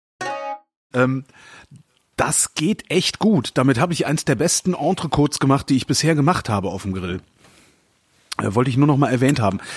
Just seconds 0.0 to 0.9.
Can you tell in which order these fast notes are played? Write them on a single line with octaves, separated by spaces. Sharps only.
F#4 C#4 D#4